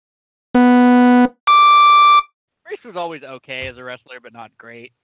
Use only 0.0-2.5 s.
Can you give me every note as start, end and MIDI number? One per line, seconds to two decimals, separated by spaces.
0.55 1.25 59
1.47 2.19 86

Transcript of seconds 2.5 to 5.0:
Maryse was always okay as a wrestler, but not great.